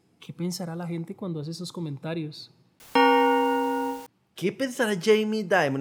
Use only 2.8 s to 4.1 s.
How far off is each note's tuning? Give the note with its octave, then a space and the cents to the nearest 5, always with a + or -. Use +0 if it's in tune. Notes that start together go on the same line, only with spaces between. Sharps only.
C4 +45 B4 -45 A#5 +0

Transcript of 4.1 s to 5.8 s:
¿Qué pensará Jamie Dimon?